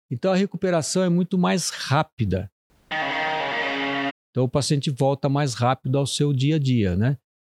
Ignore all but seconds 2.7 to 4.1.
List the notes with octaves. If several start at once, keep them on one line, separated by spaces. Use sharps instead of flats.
D#3
C#3
D#3
C#3
A#2
C#3